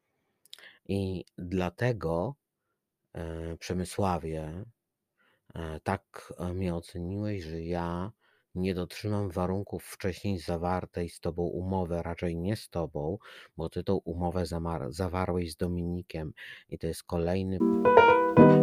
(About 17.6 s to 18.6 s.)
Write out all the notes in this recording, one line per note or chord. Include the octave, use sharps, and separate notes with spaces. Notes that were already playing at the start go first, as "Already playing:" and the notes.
Already playing: G3 A#3 E4
B4
A#4
B4
D#3 G3 B3 D#4 B4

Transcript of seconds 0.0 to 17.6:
I dlatego Przemysławie, e, tak e, mnie oceniłeś, że ja nie dotrzymam warunków wcześniej zawartej z Tobą umowy, raczej nie z Tobą, bo Ty tą umowę zawarłeś z Dominikiem i to jest kolejny